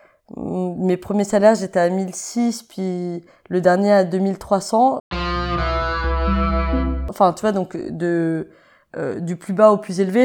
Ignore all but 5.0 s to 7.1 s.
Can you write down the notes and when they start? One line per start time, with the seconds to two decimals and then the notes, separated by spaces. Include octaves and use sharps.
5.12 C2 F3
5.36 B2
5.58 C2 E3
5.82 C2
6.04 C2
6.27 G3
6.50 C2
6.73 C4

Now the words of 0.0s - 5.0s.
mes premiers salaires, j'étais à 1006, puis le dernier à 2300.